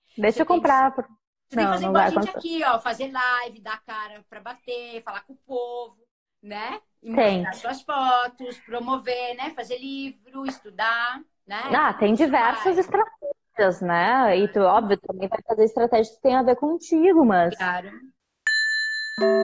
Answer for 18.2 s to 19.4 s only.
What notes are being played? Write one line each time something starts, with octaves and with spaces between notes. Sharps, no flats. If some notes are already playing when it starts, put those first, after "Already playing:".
A6
A3 G4 E5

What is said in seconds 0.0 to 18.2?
deixa você eu comprar. Que, você não, tem que fazer igual a gente aqui, ó, fazer live, dar cara para bater, falar com o povo né? E mostrar suas fotos, promover, né? Fazer livro, estudar, né? Ah, tem diversas estratégias, né? E tu, óbvio, também vai fazer estratégias que tem a ver contigo, mas claro.